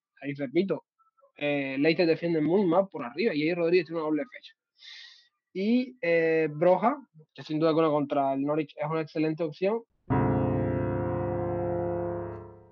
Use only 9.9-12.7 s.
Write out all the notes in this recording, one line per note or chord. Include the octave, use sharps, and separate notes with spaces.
D2 G#2 C3 F3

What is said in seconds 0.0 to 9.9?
Ahí repito, eh, Leite defiende muy mal por arriba y Jay Rodríguez tiene una doble fecha. Y eh, Broja, que sin duda alguna contra el Norwich es una excelente opción.